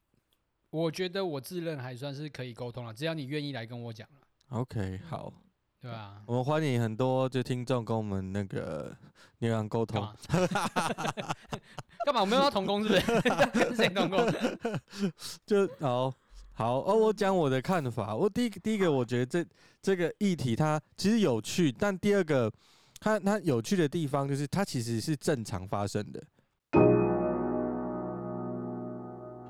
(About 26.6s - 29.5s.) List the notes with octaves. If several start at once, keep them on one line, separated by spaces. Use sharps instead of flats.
B1 B2 F3 G#3 D#4 D#7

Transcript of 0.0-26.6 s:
我觉得我自认还算是可以沟通了，只要你愿意来跟我讲了。OK，好。对啊，我们欢迎很多就听众跟我们那个牛羊沟通。干嘛？我们要同工是不是？谁同工？就好好哦。我讲我的看法。我第一第一个，我觉得这这个议题它其实有趣，但第二个，它它有趣的地方就是它其实是正常发生的。